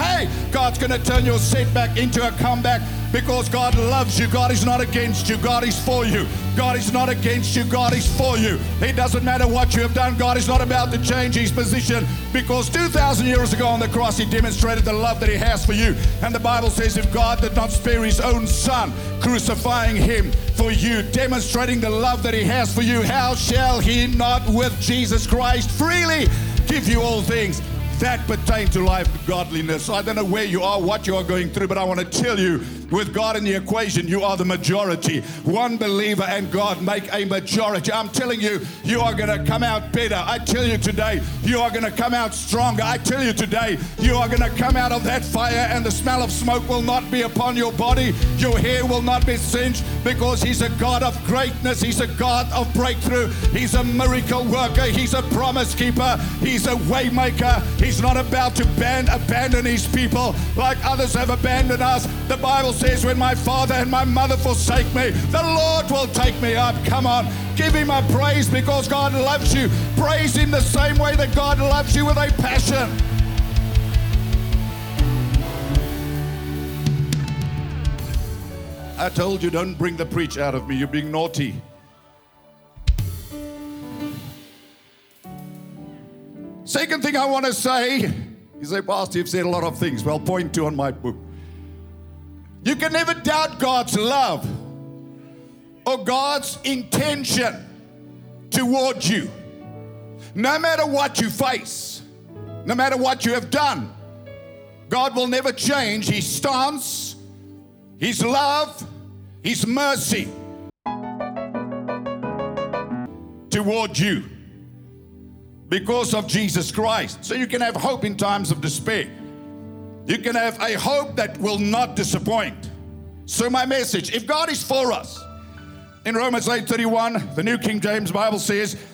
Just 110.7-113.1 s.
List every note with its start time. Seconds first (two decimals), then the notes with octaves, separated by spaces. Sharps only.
110.86 B2 G#3 G#5 B5
111.03 F#5 A5
111.19 D5 F#5
111.36 C#5 E5
111.54 B2 G#3 B4 D5
111.72 C#5
111.88 B4 D5
112.06 C#5
112.23 E2 C#3 G#3 B4
112.39 C#5
112.57 C#5
112.73 B4 D5
112.91 B2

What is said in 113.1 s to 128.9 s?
toward you because of Jesus Christ. So you can have hope in times of despair. You can have a hope that will not disappoint. So my message, if God is for us, in Romans 8:31, the New King James Bible says,